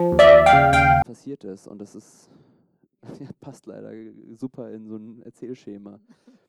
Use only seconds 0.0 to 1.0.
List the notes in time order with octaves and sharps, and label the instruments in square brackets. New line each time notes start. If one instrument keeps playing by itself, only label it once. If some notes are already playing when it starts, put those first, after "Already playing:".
Already playing: [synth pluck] F3
D#2
D5 E5
D#2
F5 G5
C#3
D#2 F5 G5